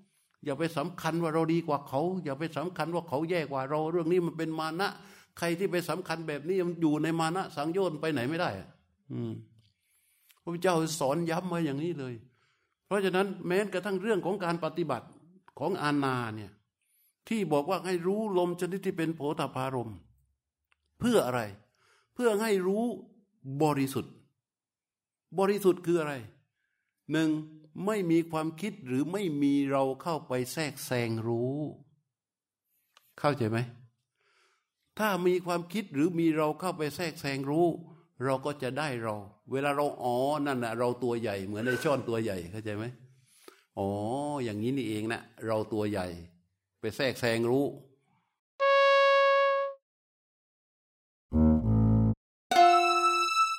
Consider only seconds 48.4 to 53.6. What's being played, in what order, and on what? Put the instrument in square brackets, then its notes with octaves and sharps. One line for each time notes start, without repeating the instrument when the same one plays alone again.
[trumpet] C#5
[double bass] D#2
A1
[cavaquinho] F4 F#5 [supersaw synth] E6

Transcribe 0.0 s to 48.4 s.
อย่าไปสำคัญว่าเราดีกว่าเขา อย่าไปสำคัญว่าเขาแย่กว่าเรา เรื่องนี้มันเป็นมานะใครที่ไปสำคัญแบบนี้มันอยู่ในมานะสังโยชน์ไปไหนไม่ได้อืมพระเจ้าสอนย้ำมาอย่างนี้เลยเพราะฉะนั้นแม้กระทั่งเรื่องของการปฏิบัติของอาณาเนี่ยที่บอกว่าให้รู้ลมชนิดที่เป็นโผฏฐารมเพื่ออะไรเพื่อให้รู้บริสุทธิ์บริสุทธิ์คืออะไรหนึ่งไม่มีความคิดหรือไม่มีเราเข้าไปแทรกแซงรู้เข้าใจไหมถ้ามีความคิดหรือมีเราเข้าไปแทรกแซงรู้เราก็จะได้เราเวลาเราอ๋อนั่นนะเราตัวใหญ่เหมือนในช่อนตัวใหญ่เข้าใจไหมอ๋ออย่างนี้นี่เองนะเราตัวใหญ่ไปแทรกแซงรู้